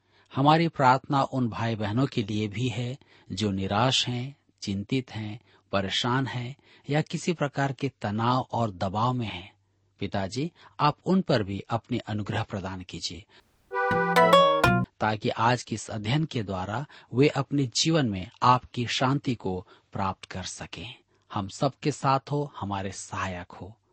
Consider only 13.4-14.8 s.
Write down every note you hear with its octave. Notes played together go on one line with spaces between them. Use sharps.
G4 B4
F3
A2 B3 E5 B5
D#3 C#5
B2 F#3 F4